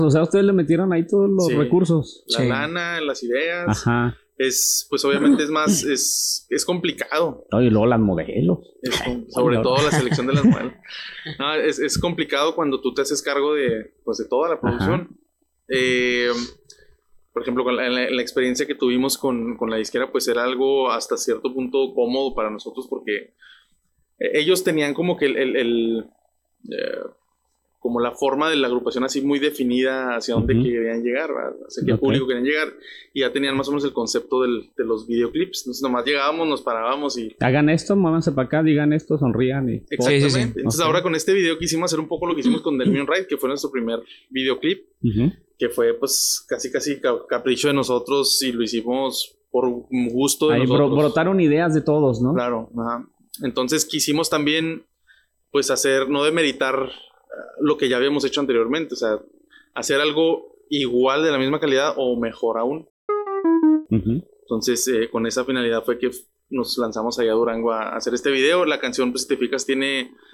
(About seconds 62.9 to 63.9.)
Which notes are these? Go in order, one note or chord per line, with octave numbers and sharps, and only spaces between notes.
G#4
G4
E4
D#4